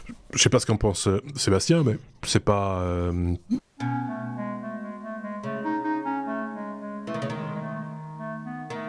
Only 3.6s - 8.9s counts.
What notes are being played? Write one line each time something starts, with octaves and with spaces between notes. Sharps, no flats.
B2 C#4
A3
G#3
A3
G#3
A3
G#3
C#3 A3
D#4
D#4
C#4
A3
G#3
G#3
E3 A3
D#3
C#3
D#3 G#3
G#3
A3
A3
B3
D#3 A3